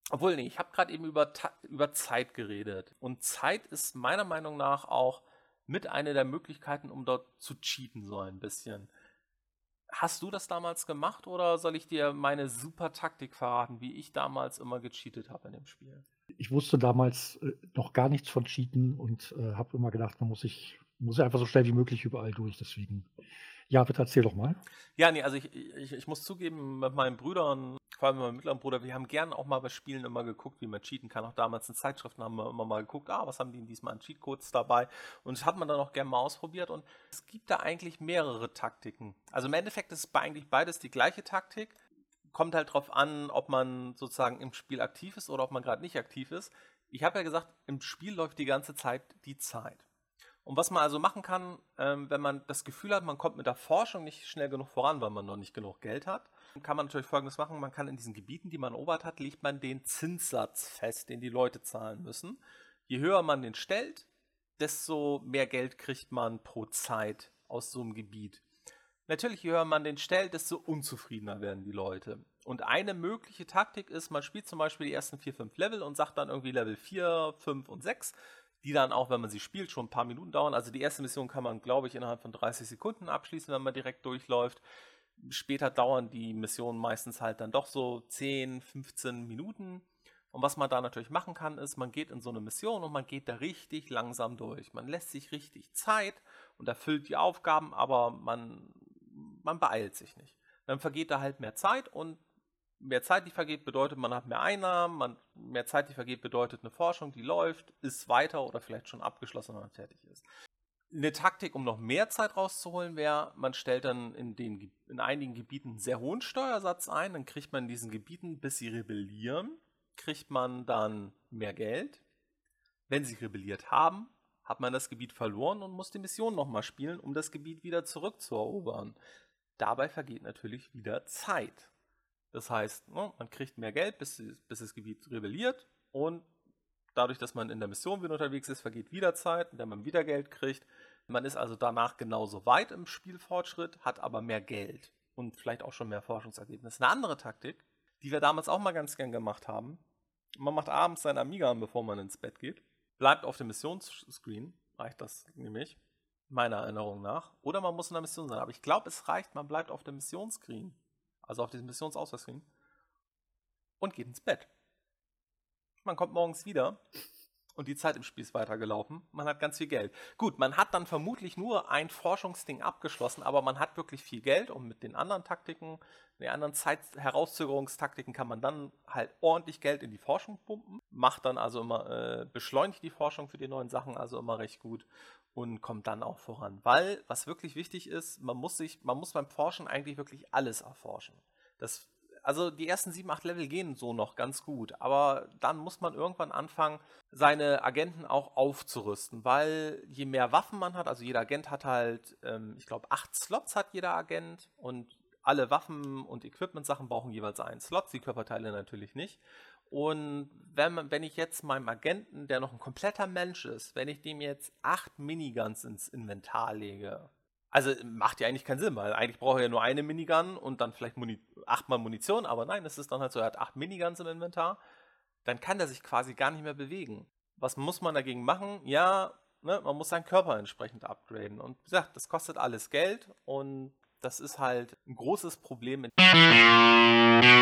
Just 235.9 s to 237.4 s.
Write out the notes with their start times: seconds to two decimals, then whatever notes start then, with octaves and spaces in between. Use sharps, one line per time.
235.99 F#3
236.14 E3
236.30 A#2
237.22 B2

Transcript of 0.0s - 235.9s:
Obwohl, nee, ich habe gerade eben über, über Zeit geredet. Und Zeit ist meiner Meinung nach auch mit einer der Möglichkeiten, um dort zu cheaten, so ein bisschen. Hast du das damals gemacht oder soll ich dir meine super Taktik verraten, wie ich damals immer gecheatet habe in dem Spiel? Ich wusste damals äh, noch gar nichts von Cheaten und äh, habe immer gedacht, man muss sich muss einfach so schnell wie möglich überall durch. Deswegen, ja, bitte erzähl doch mal. Ja, nee, also ich, ich, ich muss zugeben, mit meinen Brüdern, vor allem mit meinem mittleren Bruder, wir haben gern auch mal bei Spielen immer geguckt, wie man cheaten kann. Auch damals in Zeitschriften haben wir immer mal geguckt, ah, was haben die diesmal an Cheatcodes dabei? Und das hat man dann auch gern mal ausprobiert. Und es gibt da eigentlich mehrere Taktiken. Also im Endeffekt ist eigentlich beides die gleiche Taktik kommt halt drauf an, ob man sozusagen im Spiel aktiv ist oder ob man gerade nicht aktiv ist. Ich habe ja gesagt, im Spiel läuft die ganze Zeit die Zeit. Und was man also machen kann, ähm, wenn man das Gefühl hat, man kommt mit der Forschung nicht schnell genug voran, weil man noch nicht genug Geld hat, kann man natürlich Folgendes machen. Man kann in diesen Gebieten, die man erobert hat, legt man den Zinssatz fest, den die Leute zahlen müssen. Je höher man den stellt, desto mehr Geld kriegt man pro Zeit aus so einem Gebiet. Natürlich, je höher man den stellt, desto unzufriedener werden die Leute. Und eine mögliche Taktik ist, man spielt zum Beispiel die ersten 4, 5 Level und sagt dann irgendwie Level 4, 5 und 6 die dann auch, wenn man sie spielt, schon ein paar Minuten dauern. Also die erste Mission kann man, glaube ich, innerhalb von 30 Sekunden abschließen, wenn man direkt durchläuft. Später dauern die Missionen meistens halt dann doch so 10, 15 Minuten. Und was man da natürlich machen kann, ist, man geht in so eine Mission und man geht da richtig langsam durch. Man lässt sich richtig Zeit und erfüllt die Aufgaben, aber man, man beeilt sich nicht. Dann vergeht da halt mehr Zeit und mehr Zeit, die vergeht, bedeutet, man hat mehr Einnahmen, man, mehr Zeit, die vergeht, bedeutet eine Forschung, die läuft, ist weiter oder vielleicht schon abgeschlossen, wenn man fertig ist. Eine Taktik, um noch mehr Zeit rauszuholen, wäre, man stellt dann in, den, in einigen Gebieten einen sehr hohen Steuersatz ein, dann kriegt man in diesen Gebieten, bis sie rebellieren, kriegt man dann mehr Geld. Wenn sie rebelliert haben, hat man das Gebiet verloren und muss die Mission nochmal spielen, um das Gebiet wieder zurückzuerobern. Dabei vergeht natürlich wieder Zeit. Das heißt, ne, man kriegt mehr Geld, bis, bis das Gebiet rebelliert und dadurch, dass man in der Mission wieder unterwegs ist, vergeht wieder Zeit, in der man wieder Geld kriegt. Man ist also danach genauso weit im Spielfortschritt, hat aber mehr Geld und vielleicht auch schon mehr Forschungsergebnisse. Eine andere Taktik, die wir damals auch mal ganz gern gemacht haben, man macht abends sein Amiga an, bevor man ins Bett geht, bleibt auf dem Missionsscreen, reicht das nämlich, meiner Erinnerung nach. Oder man muss in der Mission sein. Aber ich glaube, es reicht, man bleibt auf dem Missionsscreen also auf diesem Missionsausweichscreen, und geht ins Bett. Man kommt morgens wieder und die Zeit im Spiel ist weitergelaufen. Man hat ganz viel Geld. Gut, man hat dann vermutlich nur ein Forschungsding abgeschlossen, aber man hat wirklich viel Geld und mit den anderen Taktiken, den anderen Zeitherauszugerungstaktiken kann man dann halt ordentlich Geld in die Forschung pumpen. Macht dann also immer, äh, beschleunigt die Forschung für die neuen Sachen also immer recht gut und kommt dann auch voran. Weil, was wirklich wichtig ist, man muss sich, man muss beim Forschen eigentlich wirklich alles erforschen. Das, also die ersten sieben, acht Level gehen so noch ganz gut, aber dann muss man irgendwann anfangen, seine Agenten auch aufzurüsten, weil je mehr Waffen man hat, also jeder Agent hat halt, ähm, ich glaube, acht Slots hat jeder Agent und alle Waffen und Equipment-Sachen brauchen jeweils einen Slot, die Körperteile natürlich nicht. Und wenn, wenn ich jetzt meinem Agenten, der noch ein kompletter Mensch ist, wenn ich dem jetzt acht Miniguns ins Inventar lege, also macht ja eigentlich keinen Sinn, weil eigentlich braucht er ja nur eine Minigun und dann vielleicht Muni achtmal Munition, aber nein, es ist dann halt so, er hat acht Miniguns im Inventar, dann kann er sich quasi gar nicht mehr bewegen. Was muss man dagegen machen? Ja, ne, man muss seinen Körper entsprechend upgraden. Und wie gesagt, das kostet alles Geld und das ist halt ein großes Problem in